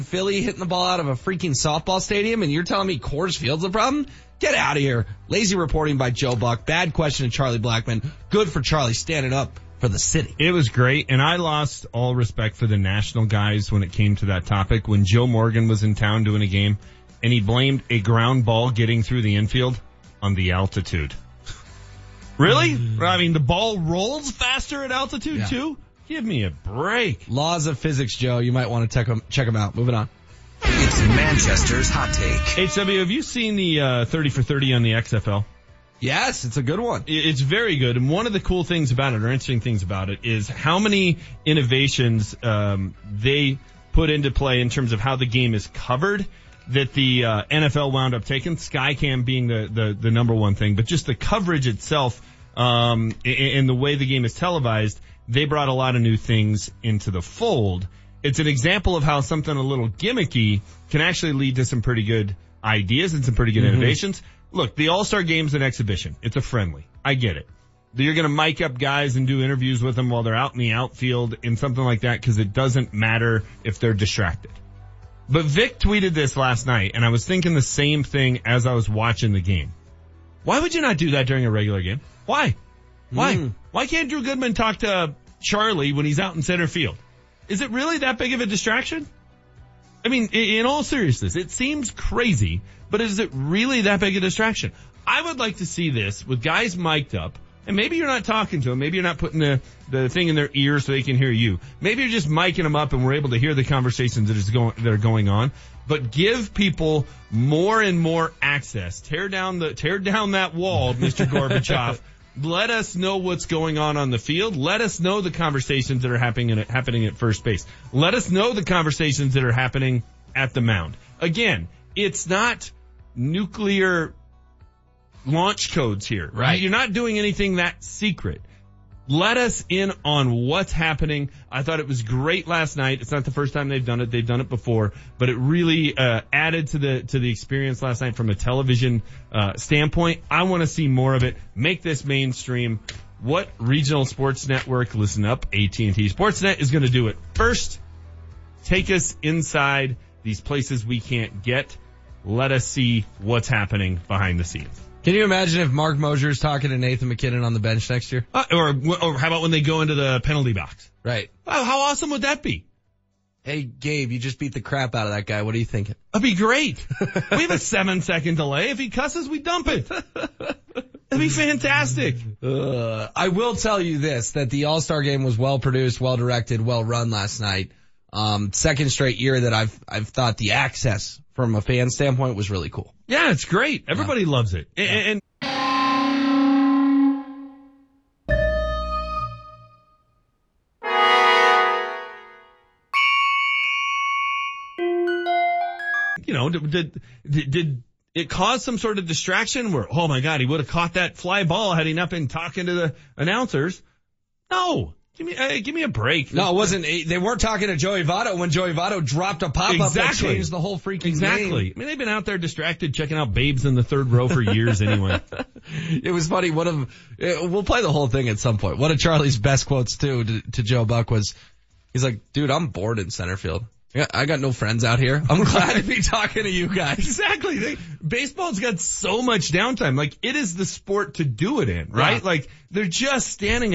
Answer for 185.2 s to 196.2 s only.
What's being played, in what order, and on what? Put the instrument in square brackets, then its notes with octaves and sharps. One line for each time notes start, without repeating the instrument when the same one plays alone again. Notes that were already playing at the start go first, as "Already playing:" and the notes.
[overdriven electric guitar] C#4 C5
[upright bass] A#1 [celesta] D5 A6 [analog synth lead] D#5
[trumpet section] A3 B3 F#4 G#4 A#4 B4
[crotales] C#6 C#7 D7 F7 F#7
D#7
[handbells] F4
F#6
F5
G5
G#6
D6